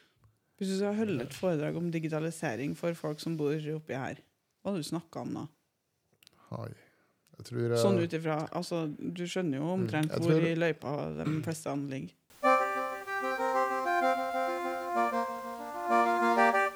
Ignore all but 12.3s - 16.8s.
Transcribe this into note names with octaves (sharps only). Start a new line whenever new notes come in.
C4 D5
G4
C4
G4
G4 G5
C4 G5
C4 A#4
G4 C5
C4 C5
F4 G5
C4 F5
C4
C4
F4
C4
F4
A#3 D5
A#3 C5
A#3
A#3
D4
F4
A#3 D5
F4 F5
A#3 F5
G4 D5
G4 D5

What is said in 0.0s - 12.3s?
Hvis du skal holde et foredrag om digitalisering for folk som bor oppi her, hva hadde du snakka om da? Hei. Jeg tror, eh, Sånn ut ifra altså, Du skjønner jo omtrent tror... hvor i løypa de fleste ligger.